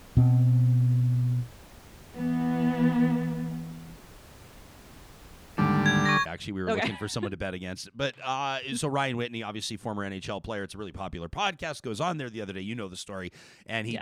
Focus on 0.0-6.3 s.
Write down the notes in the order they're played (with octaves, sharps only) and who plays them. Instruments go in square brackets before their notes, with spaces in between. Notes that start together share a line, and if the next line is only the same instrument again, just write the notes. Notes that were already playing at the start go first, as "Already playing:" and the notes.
[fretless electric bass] B2 C4
[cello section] E3 B3
[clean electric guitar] D#2 G#2 [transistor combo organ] D3 G3
[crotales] G#6
C#6 A#6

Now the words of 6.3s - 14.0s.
Actually, we were Okay. looking for someone to bet against. But uh, so Ryan Whitney, obviously former NHL player, it's a really popular podcast. Goes on there the other day. You know the story, and he Yeah.